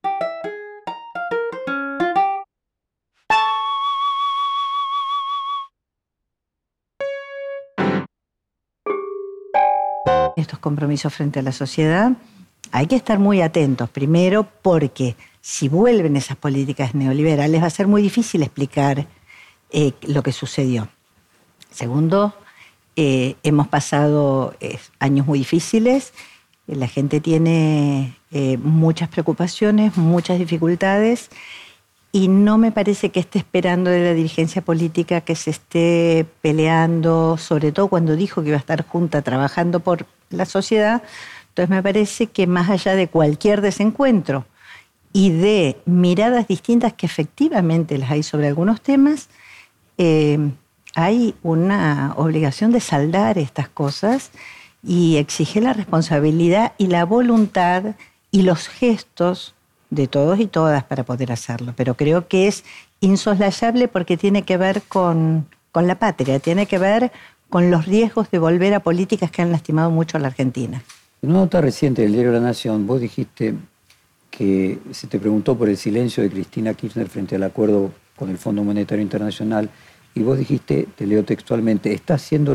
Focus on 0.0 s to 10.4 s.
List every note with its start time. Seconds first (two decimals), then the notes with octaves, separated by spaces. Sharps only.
0.04 G4
0.21 E5
0.44 G#4
0.87 A#5
1.15 F5
1.31 A#4
1.52 C5
1.67 C#4
2.00 F4
2.16 G4
3.30 A5 C#6
7.00 C#5
7.78 G#2 D3 E3 F#3 G3 C4
8.86 G4 G#4
9.54 D5 G5 G#5
10.06 D#2 C5 F#5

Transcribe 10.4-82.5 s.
estos compromisos frente a la sociedad, hay que estar muy atentos. Primero, porque si vuelven esas políticas neoliberales, va a ser muy difícil explicar eh, lo que sucedió. Segundo, eh, hemos pasado eh, años muy difíciles, la gente tiene muchas preocupaciones, muchas dificultades y no me parece que esté esperando de la dirigencia política que se esté peleando, sobre todo cuando dijo que iba a estar junta trabajando por la sociedad. Entonces me parece que más allá de cualquier desencuentro y de miradas distintas que efectivamente las hay sobre algunos temas, eh, hay una obligación de saldar estas cosas y exige la responsabilidad y la voluntad y los gestos de todos y todas para poder hacerlo, pero creo que es insoslayable porque tiene que ver con, con la patria, tiene que ver con los riesgos de volver a políticas que han lastimado mucho a la Argentina. En una nota reciente del diario La Nación, vos dijiste que se te preguntó por el silencio de Cristina Kirchner frente al acuerdo con el Fondo Monetario Internacional y vos dijiste, te leo textualmente, está haciendo